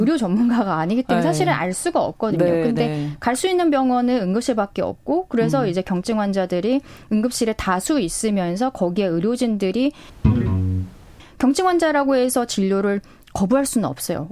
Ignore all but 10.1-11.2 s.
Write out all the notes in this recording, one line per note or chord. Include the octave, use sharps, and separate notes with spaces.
G#2
B3
A#2
F#3
F#2